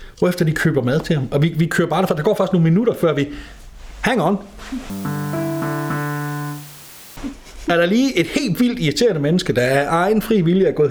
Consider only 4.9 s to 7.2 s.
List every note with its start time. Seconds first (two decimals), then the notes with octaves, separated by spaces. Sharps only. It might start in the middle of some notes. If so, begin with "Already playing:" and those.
Already playing: G2
5.05 D3
5.33 E4
5.62 D3
5.90 D3